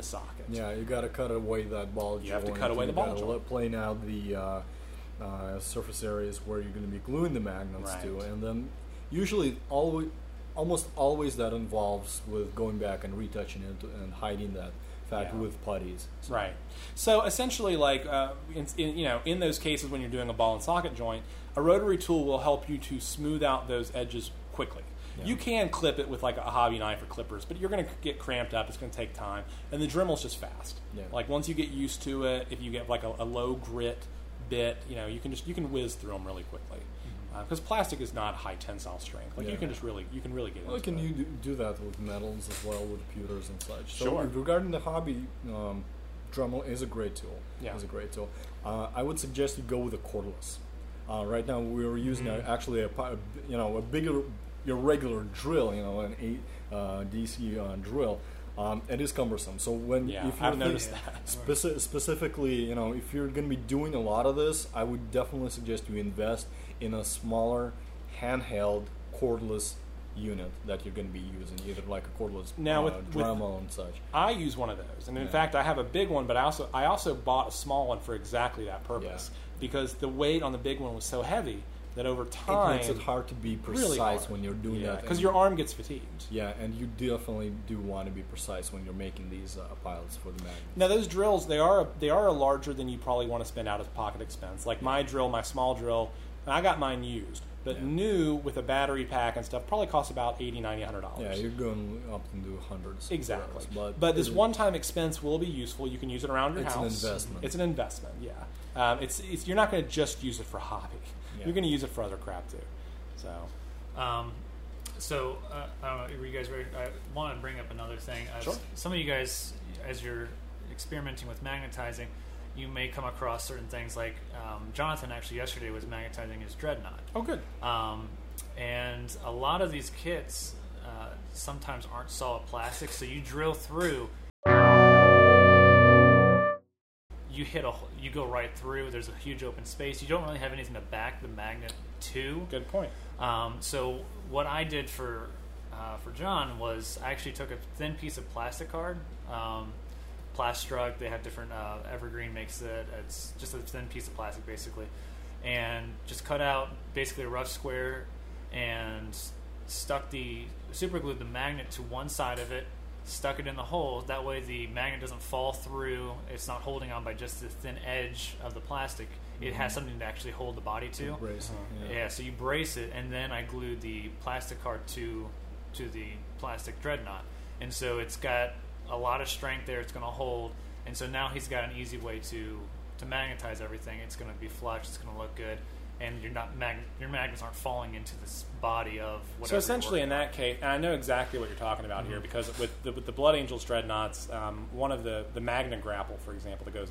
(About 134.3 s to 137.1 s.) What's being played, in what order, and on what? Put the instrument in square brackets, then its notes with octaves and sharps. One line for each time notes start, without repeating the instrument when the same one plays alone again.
[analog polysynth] F#2 B2 [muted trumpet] D5